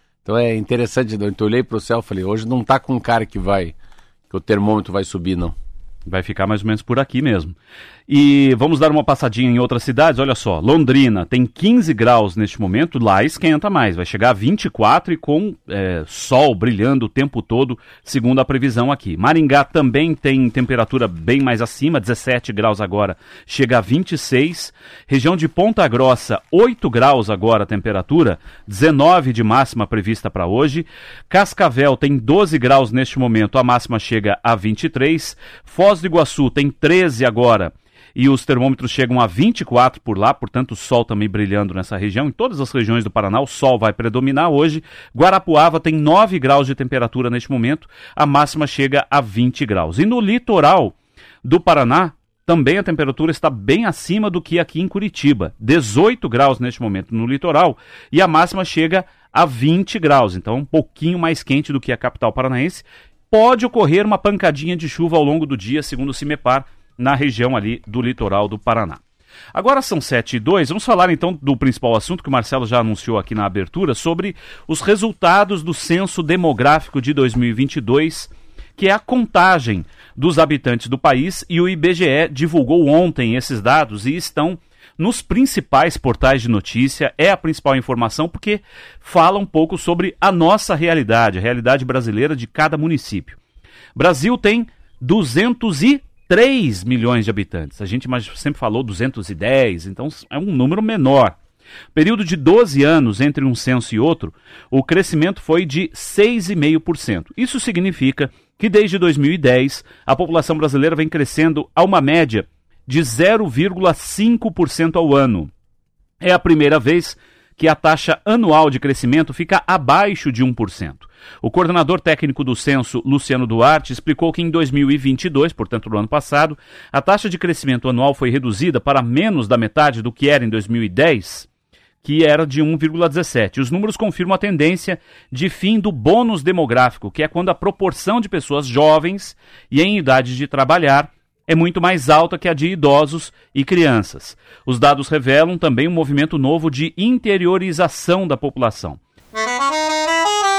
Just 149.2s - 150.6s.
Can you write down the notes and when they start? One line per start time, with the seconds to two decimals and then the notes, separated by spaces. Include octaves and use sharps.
149.35 A3
149.46 B3
149.59 C#4
149.70 D#4
149.89 D#4
150.07 E4
150.25 G#4
150.42 G4